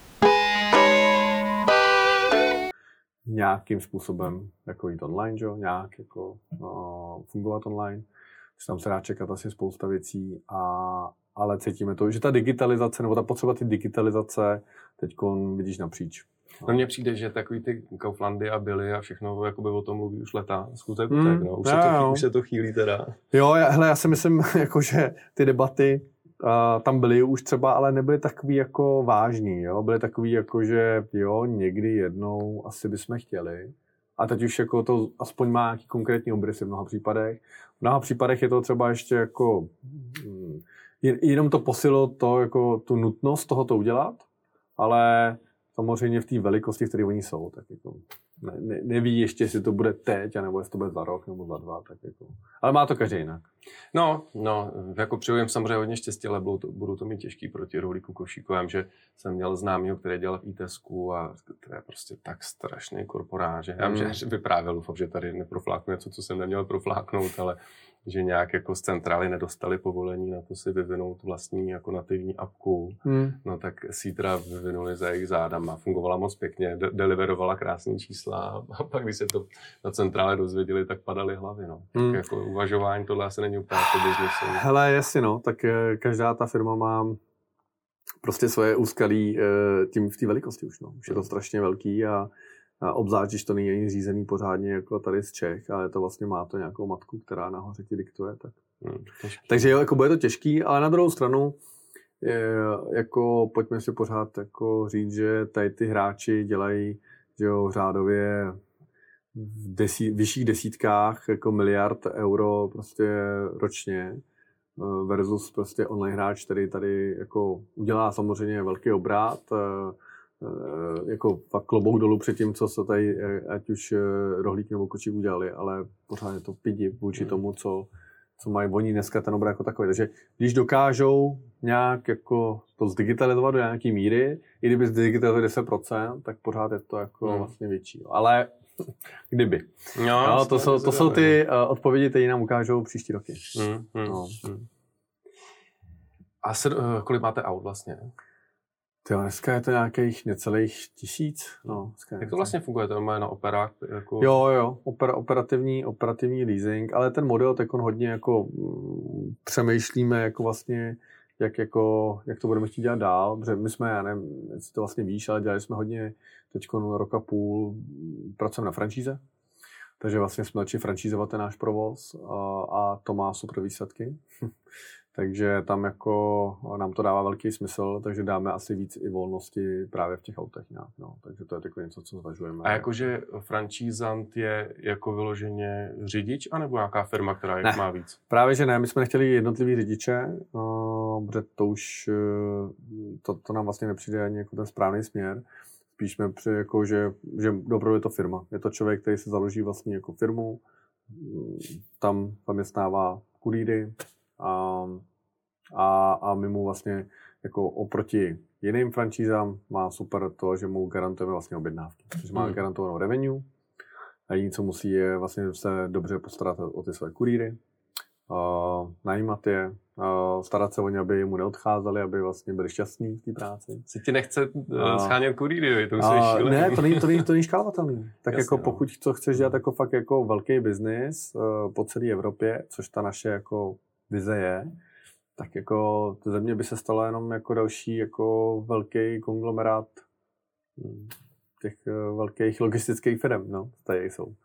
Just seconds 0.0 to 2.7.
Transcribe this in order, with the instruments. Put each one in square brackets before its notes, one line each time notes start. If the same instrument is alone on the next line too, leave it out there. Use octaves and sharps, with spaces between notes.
[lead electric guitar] G#3 G#5 [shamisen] G#4 B4
[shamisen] G3 D#4 B4 [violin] C#5 [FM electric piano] A5 B5 C6
[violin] G4 [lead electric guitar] B4 [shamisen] D#5
[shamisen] A3 D4 [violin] F#4